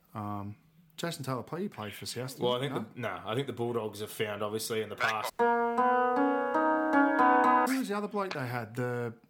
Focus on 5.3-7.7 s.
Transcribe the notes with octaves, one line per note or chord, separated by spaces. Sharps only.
A#3
B3
C#4
D#4
C#4
B3
B3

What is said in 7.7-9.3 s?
Who was the other bloke they had? The